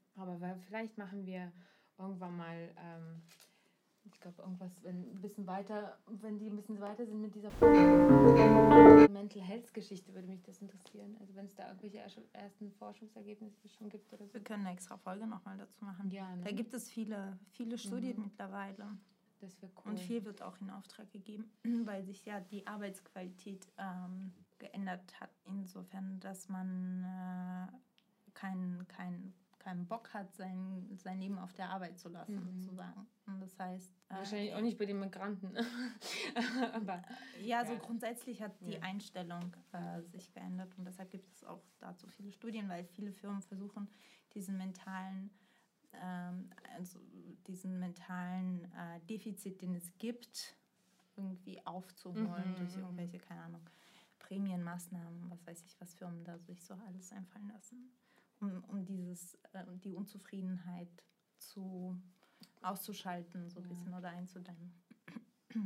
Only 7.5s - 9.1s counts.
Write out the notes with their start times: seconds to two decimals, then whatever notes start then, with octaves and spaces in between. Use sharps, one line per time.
7.62 D4 A#4
7.77 F3
7.93 F3
8.09 C#3
8.24 C#3 A#4
8.39 A3
8.55 A3
8.71 D4 A#4
8.86 A4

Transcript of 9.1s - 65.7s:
Mental Health Geschichte, würde mich das interessieren. Also wenn es da irgendwelche ersten Forschungsergebnisse schon gibt oder so. Wir können eine extra Folge nochmal dazu machen. Ja, ne? Da gibt es viele, viele Studien mittlerweile. Das wäre cool. Und viel wird auch in Auftrag gegeben, weil sich ja die Arbeitsqualität ähm, geändert hat. Insofern, dass man äh, keinen kein, keinen Bock hat, sein, sein Leben auf der Arbeit zu lassen, sozusagen. Und das heißt. äh, Wahrscheinlich auch nicht bei den Migranten. Aber Ja, so Ja. grundsätzlich hat die Ja. Einstellung äh, sich geändert und deshalb gibt es auch dazu viele Studien, weil viele Firmen versuchen, diesen mentalen, ähm, also diesen mentalen äh, Defizit, den es gibt, irgendwie aufzuholen Mhm, durch mhm. irgendwelche, keine Ahnung, Prämienmaßnahmen, was weiß ich, was Firmen da sich so alles einfallen lassen, um, um dieses, äh, die Unzufriedenheit zu auszuschalten, so ein bisschen oder einzudämmen.